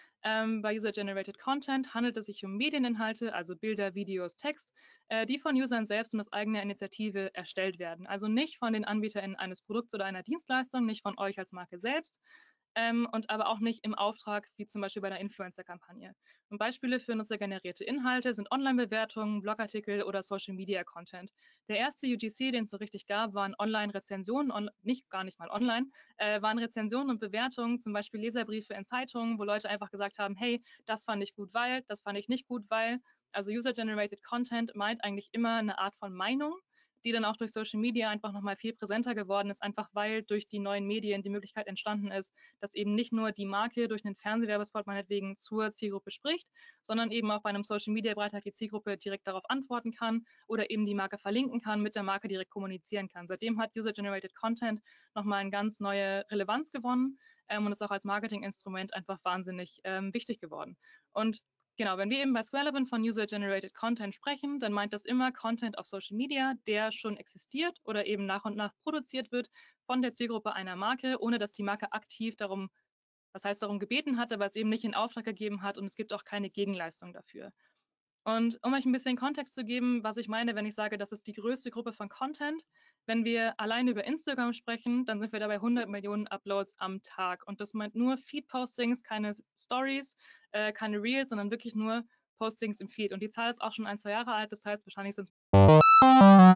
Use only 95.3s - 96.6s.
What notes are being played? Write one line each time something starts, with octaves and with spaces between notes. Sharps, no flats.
G2
D#3
E6
C4
G3
F#3